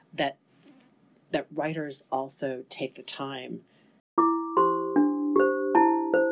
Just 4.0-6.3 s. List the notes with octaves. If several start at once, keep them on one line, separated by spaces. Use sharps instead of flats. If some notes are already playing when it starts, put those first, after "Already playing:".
E4 D6
G4 C5 C6
D4
G4 C5
E4 A5
C5